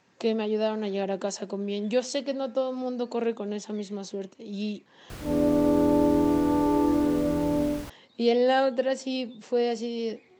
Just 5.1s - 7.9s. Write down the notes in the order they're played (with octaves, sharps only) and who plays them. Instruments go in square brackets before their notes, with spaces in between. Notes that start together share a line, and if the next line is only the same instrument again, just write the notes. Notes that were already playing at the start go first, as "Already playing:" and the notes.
[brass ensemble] E2 D4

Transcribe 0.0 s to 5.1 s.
que me ayudaron a llegar a casa con bien. Yo sé que no todo el mundo corre con esa misma suerte y,